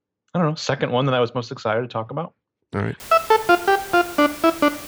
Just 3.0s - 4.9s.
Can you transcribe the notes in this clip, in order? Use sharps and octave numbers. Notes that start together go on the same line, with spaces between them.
E5
A4
F4
G4
F4
D4
E4
D4